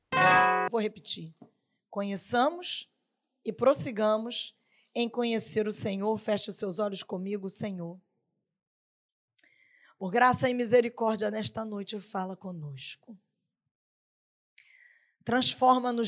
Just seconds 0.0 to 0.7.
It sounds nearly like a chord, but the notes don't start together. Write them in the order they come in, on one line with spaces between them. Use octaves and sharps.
C5 F#4 F#3 G#4 E4